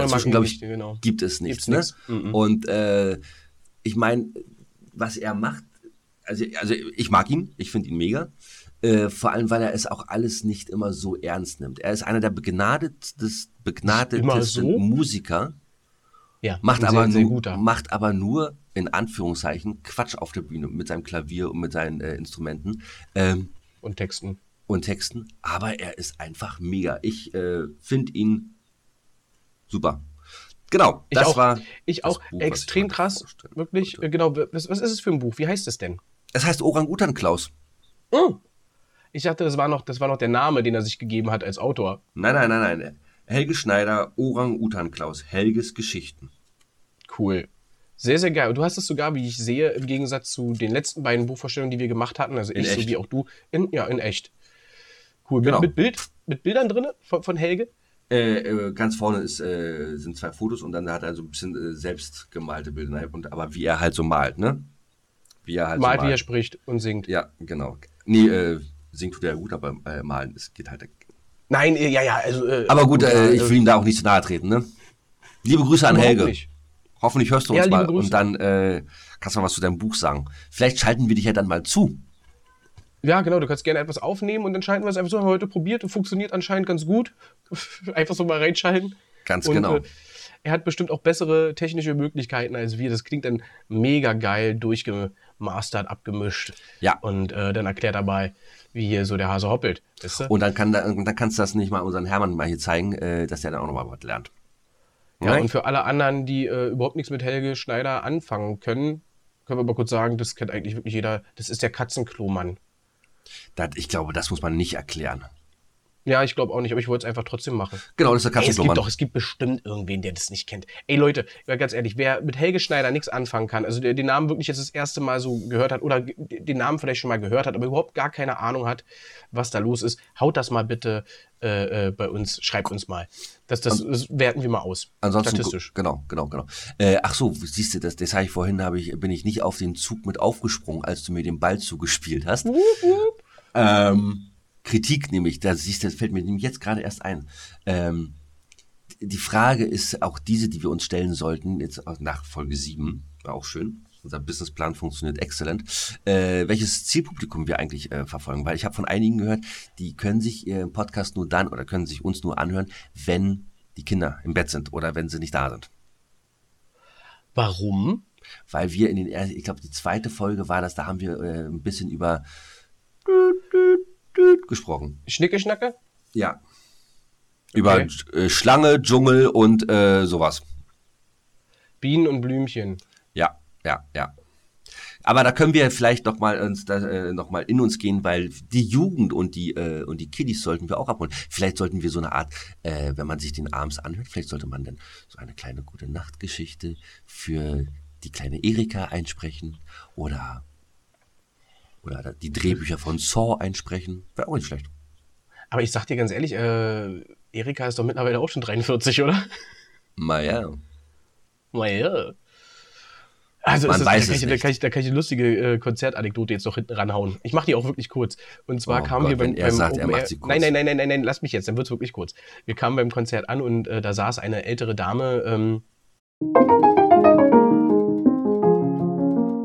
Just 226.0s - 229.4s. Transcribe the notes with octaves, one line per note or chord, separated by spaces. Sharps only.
D#3
C5 C6
C4
A#4 A#5
D#3 G#4 G#5
D#3 G4 G5
F4 F5
G#3
D#4 D#5
D#3 C#4 C#5
G#3 A#3 A#4
D#3
G#3
D#3
C4
G#3
F3 G#4
C#3
F3
C#4
A#3